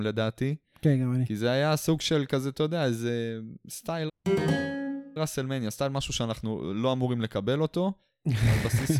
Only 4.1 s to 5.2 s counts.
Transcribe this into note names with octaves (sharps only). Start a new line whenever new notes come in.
G3
D#3
C#4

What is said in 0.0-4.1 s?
לדעתי, כן, גם אני. כי זה היה סוג של כזה, אתה יודע, איזה סטייל